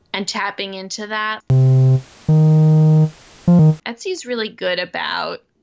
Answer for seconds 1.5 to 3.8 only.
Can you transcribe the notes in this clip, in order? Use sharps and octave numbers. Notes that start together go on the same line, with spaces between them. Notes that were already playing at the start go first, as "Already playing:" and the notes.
Already playing: C3
D#3
F3
D#3